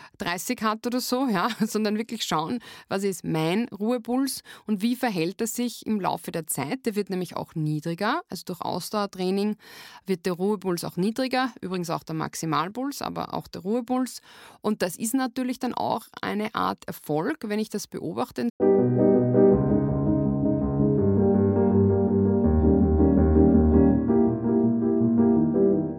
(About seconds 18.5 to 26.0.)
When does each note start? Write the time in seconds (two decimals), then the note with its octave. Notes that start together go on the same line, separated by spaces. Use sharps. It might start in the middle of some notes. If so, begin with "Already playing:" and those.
18.60 G3 B3 D#4 G4
18.78 B2
18.96 G3 B3 D#4 G4
19.14 B2
19.33 G3 B3 D#4 G4
19.51 C#2
19.69 C#3 G#3 D#4
19.88 C#2
20.06 C#3 G#3 D#4
20.25 C#2
20.43 C#3 G#3 D#4
20.61 C#2
20.79 C#3 G#3 D#4
20.98 G2
21.16 G3 A#3
21.34 G2
21.52 G3 A#3
21.70 G2
21.89 G3 A#3
22.07 G2
22.25 G3 A#3
22.44 D#2
22.62 D#3 G3 A#3 C#4
22.81 D#2
22.98 D#3 G3 A#3 C#4
23.17 D#2
23.35 D#3 G3 A#3 C#4
23.54 D#2
23.72 D#3 G3 A#3 C#4
23.90 A#2
24.08 A#3 E4 G4
24.27 A#2
24.44 A#3 E4 G4
24.63 A#2
24.81 A#3 E4 G4
25.00 A#2
25.18 A#3 E4 G4
25.36 D#3
25.54 G3 B3 E4 G4
25.73 D#3